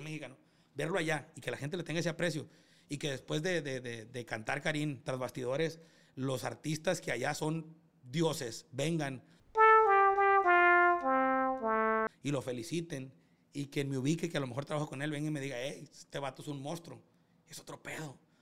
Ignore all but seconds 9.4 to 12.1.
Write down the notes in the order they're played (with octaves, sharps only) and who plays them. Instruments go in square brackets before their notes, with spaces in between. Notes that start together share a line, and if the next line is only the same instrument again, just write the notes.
[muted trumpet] A4
G4
G4
F4
C4
A3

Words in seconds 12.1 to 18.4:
y lo feliciten y que me ubique, que a lo mejor trabajo con él, venga y me diga, hey, este vato es un monstruo, es otro pedo.